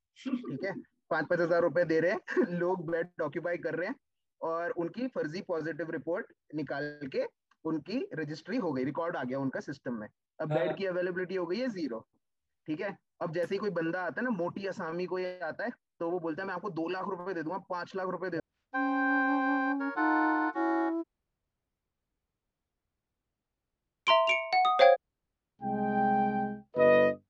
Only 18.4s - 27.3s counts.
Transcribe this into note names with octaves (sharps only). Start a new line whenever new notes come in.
C#4 C5 G5
A#4 C#5
D#4 F4 A4 F#5
C#4 E4 F#4
E5 A#5 C6 D7
C#7 D7 F7
F#5
D#6
C5 C#5 F5 G5 G#6
C2 G#3 G5
G1 B4 D#5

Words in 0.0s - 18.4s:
ठीक है? पाँच पाँच हज़ार रुपए दे रहे हैं। लोग बेड ऑक्यूपाई कर रहे हैं और उनकी फर्जी पॉजिटिव रिपोर्ट निकाल के उनकी रजिस्ट्री हो गई रिकॉर्ड आ गया उनका सिस्टम में। अब हाँ। बेड की अवेलेबिलिटी हो गई है ज़ीरो ठीक है? अब जैसे ही कोई बंदा आता है ना मोटी असामी कोई आता है तो वो बोलता है मैं आपको दो लाख रुपए दे दूँगा पाँच लाख रुपए दे